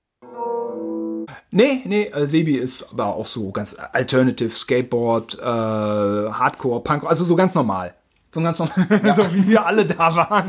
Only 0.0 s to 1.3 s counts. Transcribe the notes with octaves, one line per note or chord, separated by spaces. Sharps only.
B2
A#3
G3
B2
A2